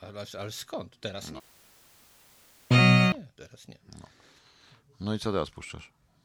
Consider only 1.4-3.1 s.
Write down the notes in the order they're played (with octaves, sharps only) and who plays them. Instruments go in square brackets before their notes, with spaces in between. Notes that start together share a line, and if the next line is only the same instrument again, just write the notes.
[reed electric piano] B2 [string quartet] F#3 D#5 F6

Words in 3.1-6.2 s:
nie, teraz nie. No. no i co teraz puszczasz?